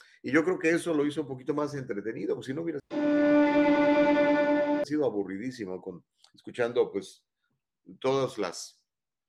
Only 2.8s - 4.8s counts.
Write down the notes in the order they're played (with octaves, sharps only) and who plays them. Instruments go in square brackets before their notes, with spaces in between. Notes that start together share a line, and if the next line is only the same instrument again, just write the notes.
[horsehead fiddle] D4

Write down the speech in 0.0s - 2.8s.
Y yo creo que eso lo hizo un poquito más entretenido, porque si no hubiera